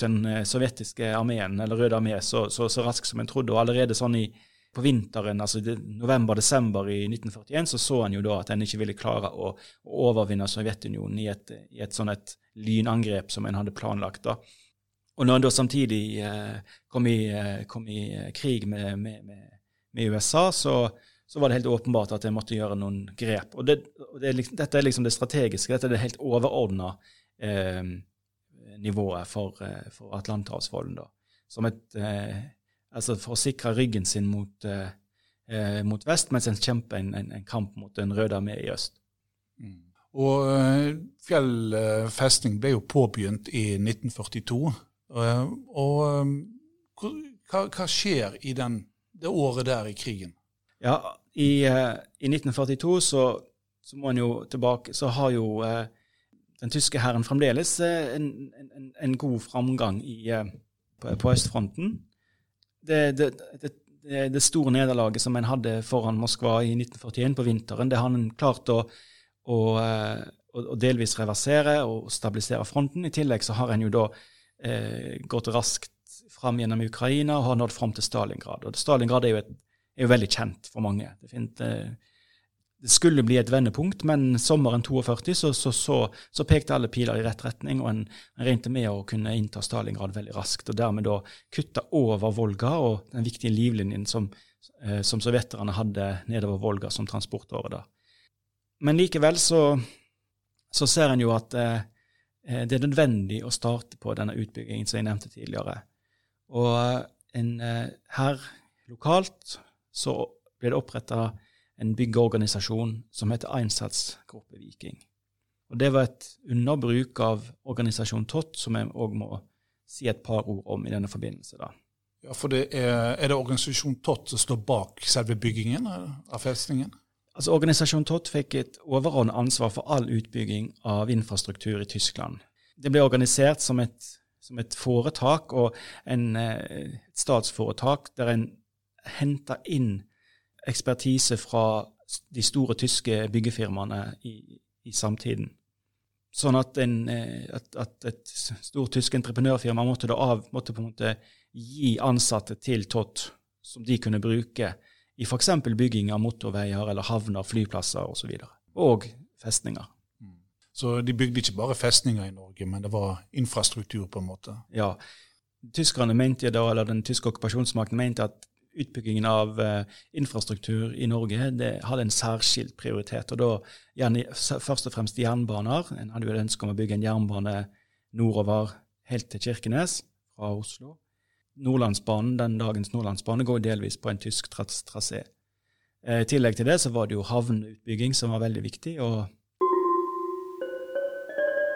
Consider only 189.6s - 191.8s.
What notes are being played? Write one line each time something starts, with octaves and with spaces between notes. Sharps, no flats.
F#4
F4
F#4
C5
C#5
D#5
D5
C#5
D5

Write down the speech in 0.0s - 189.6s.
den eh, sovjetiske armeen, eller Røde armé, så, så, så, raskt som en trodde. Og allerede sånn i, på vinteren, altså november-desember i 1941, så så han jo da at en ikke ville klare å, å overvinne Sovjetunionen i et, i et sånn et lynangrep som en hadde planlagt. da. Og når en da samtidig eh, kom, i, eh, kom, i, eh, krig med, med, med USA, så, så, var det helt åpenbart at en måtte gjøre noen grep. Og, det, og det, Dette er liksom det strategiske, dette er det helt overordna eh, nivået for, eh, for Atlanterhavsvolden. da. Som et, eh, altså For å sikre ryggen sin mot, mot vest, mens en kjemper en, en, en, kamp mot Den røde armé i øst. Mm. Og Fjell festning ble jo påbegynt i 1942. Og, og um, hva, hva, skjer i den, det året der i krigen? Ja, i, i 1942 så, så, må en jo tilbake Så har jo den tyske hæren fremdeles en, en, en, god framgang i, på, på, østfronten. Det, det, det, det store nederlaget som en hadde foran Moskva i 1941 på vinteren, det har en klart å, å, å delvis reversere og stabilisere fronten. I tillegg så har en jo da eh, gått raskt fram gjennom Ukraina og har nådd fram til Stalingrad. Og Stalingrad er jo, et, er jo veldig kjent for mange. Det, er fint, eh, det, skulle bli et vendepunkt, men sommeren 42 så, så, så, så pekte alle piler i rett retning, og en, en regnet med å kunne innta Stalingrad veldig raskt, og dermed da kutte over Volga og den viktige livlinjen som, eh, som sovjeterne hadde nedover Volga som transportåre da. Men likevel så, så ser en jo at eh, Eh, det er nødvendig å starte på denne utbyggingen som jeg nevnte tidligere. Og eh, en, eh, her lokalt så ble det oppretta en byggeorganisasjon som heter Einsatzgruppe Viking. Og Det var et underbruk av organisasjon TOT, som jeg òg må si et par ord om i denne forbindelse. da. Ja, for det er, er, det organisasjon TOT som står bak selve byggingen av festningen? Altså Organisasjon TOT fikk et overordnet ansvar for all utbygging av infrastruktur i Tyskland. det ble organisert som et, som et foretak og en, et statsforetak der en henta inn ekspertise fra de store tyske byggefirmaene i, i samtiden. Sånn at, en, at, at, et stort tysk entreprenørfirma måtte, av, måtte, på en måte gi ansatte til TOT som de kunne bruke i f.eks. bygging av motorveier eller havner, flyplasser osv. Og, så og festninger. Mm. Så de bygde ikke bare festninger i Norge, men det var infrastruktur, på en måte? Ja. Tyskerne mente da, eller Den tyske okkupasjonsmakten mente at utbyggingen av uh, infrastruktur i Norge det hadde en særskilt prioritet. og da gjerne, Først og fremst jernbaner. En hadde jo et ønske om å bygge en jernbane nordover helt til Kirkenes fra Oslo. Nordlandsbanen, den dagens Nordlandsbane går delvis på en tysk trasé. Eh, I tillegg til det så var det jo havneutbygging som var veldig viktig, og,